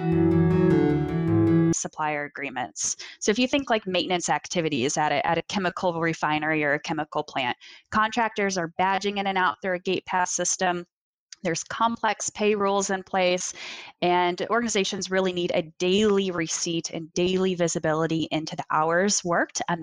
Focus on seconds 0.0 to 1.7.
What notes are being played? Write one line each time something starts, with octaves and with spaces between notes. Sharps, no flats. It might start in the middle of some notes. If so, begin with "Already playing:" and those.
Already playing: E3 F#4
F#2
E3
F#3
D3
D2
E3
G#2
E3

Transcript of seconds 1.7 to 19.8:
supplier agreements. So if you think like maintenance activities at a, at a chemical refinery or a chemical plant contractors are badging in and out through a gate pass system. There's complex pay rules in place, and organizations really need a daily receipt and daily visibility into the hours worked and